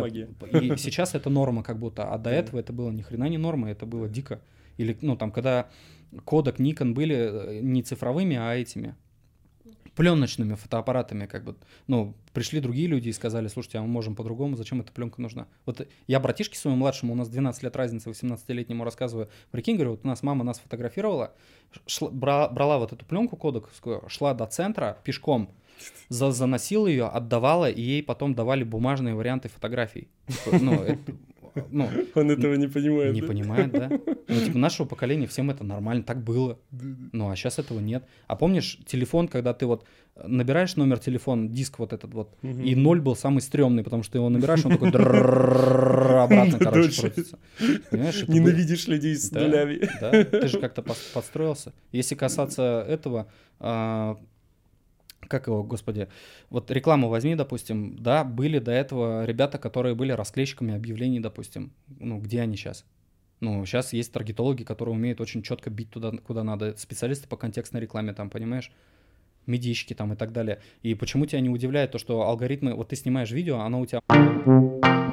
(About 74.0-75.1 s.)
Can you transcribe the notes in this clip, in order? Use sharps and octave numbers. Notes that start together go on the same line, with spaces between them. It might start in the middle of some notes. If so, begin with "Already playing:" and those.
A#2 D3 F3 D4 A#4
C3
C3 F3 C4 A#4